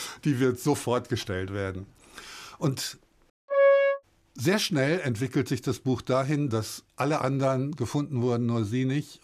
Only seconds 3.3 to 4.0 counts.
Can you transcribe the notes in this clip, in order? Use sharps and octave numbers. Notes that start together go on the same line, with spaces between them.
C#5